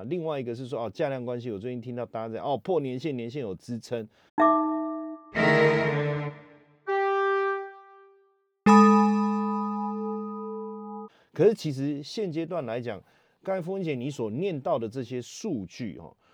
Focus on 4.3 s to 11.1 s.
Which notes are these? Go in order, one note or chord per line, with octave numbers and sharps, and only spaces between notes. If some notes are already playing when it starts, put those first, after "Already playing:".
D#4 E5 D6
D3 D#3 A3 E4 G#4 A#4
D3 D4
G4
G#3 A4 G#5 B5 D#6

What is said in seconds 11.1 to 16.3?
可是其实现阶段来讲，刚才傅文姐你所念到的这些数据，哈，